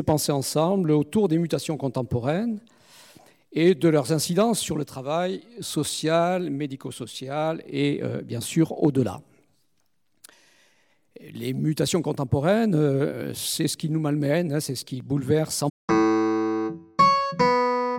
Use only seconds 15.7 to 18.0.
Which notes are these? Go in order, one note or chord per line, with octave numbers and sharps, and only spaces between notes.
A2
C#5
B3